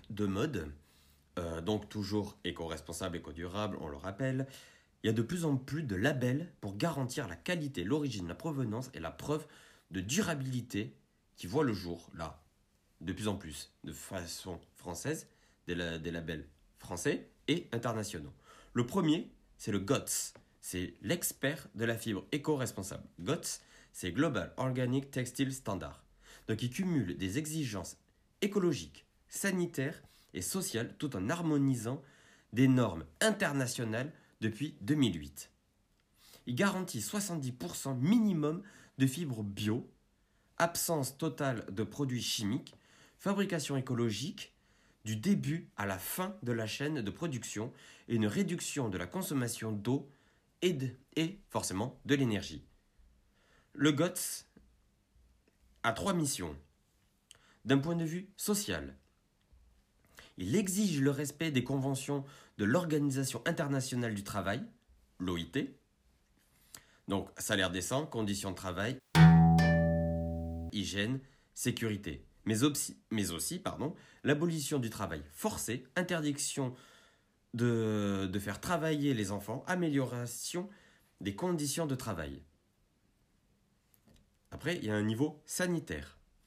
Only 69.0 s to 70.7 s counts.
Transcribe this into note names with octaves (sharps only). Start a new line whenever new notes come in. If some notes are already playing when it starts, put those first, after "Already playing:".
E2
D5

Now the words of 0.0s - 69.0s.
de mode, euh, donc toujours éco-responsable, éco-durable, on le rappelle, il y a de plus en plus de labels pour garantir la qualité, l'origine, la provenance et la preuve de durabilité qui voient le jour, là, de plus en plus, de façon française, des, des labels français et internationaux. Le premier, c'est le GOTS, c'est l'expert de la fibre éco-responsable. GOTS, c'est Global Organic Textile Standard. Donc il cumule des exigences écologiques, sanitaires et sociales tout en harmonisant des normes internationales depuis 2008. Il garantit 70% minimum de fibres bio, absence totale de produits chimiques, fabrication écologique du début à la fin de la chaîne de production et une réduction de la consommation d'eau et, et forcément de l'énergie. Le GOTS a trois missions. D'un point de vue social, il exige le respect des conventions de l'Organisation internationale du travail, l'OIT, donc salaire décent, conditions de travail,